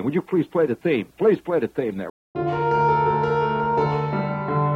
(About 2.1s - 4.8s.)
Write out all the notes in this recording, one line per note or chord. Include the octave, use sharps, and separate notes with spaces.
D3 F4
A#4
D2 A#4
A4
D2 A4
A#4
A3
A#4
D3 A4
G3
D3